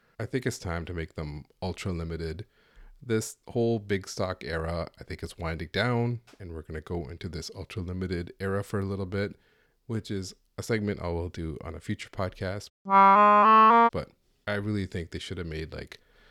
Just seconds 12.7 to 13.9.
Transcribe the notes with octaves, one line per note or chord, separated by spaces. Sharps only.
G3
G#3
A3
A#3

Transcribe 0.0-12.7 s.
I think it's time to make them ultra limited. This whole big stock era, I think, is winding down, and we're gonna go into this ultra limited era for a little bit, which is a segment I will do on a future podcast.